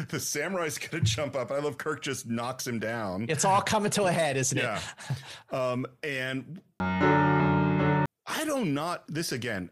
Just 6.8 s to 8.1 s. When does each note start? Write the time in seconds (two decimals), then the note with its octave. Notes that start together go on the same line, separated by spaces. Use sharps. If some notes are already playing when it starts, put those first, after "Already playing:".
Already playing: F#2
7.01 D3 F#3
7.40 F#2
7.79 D3 F#3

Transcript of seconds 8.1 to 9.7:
I don't not this again.